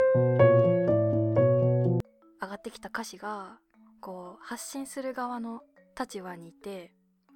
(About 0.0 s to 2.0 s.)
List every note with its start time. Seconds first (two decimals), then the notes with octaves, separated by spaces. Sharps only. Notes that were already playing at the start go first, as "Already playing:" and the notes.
Already playing: C5
0.14 B2
0.39 A#2 C#5
0.64 F3
0.88 A2 D5
1.13 A2
1.36 B2 C#5
1.62 B2
1.85 F3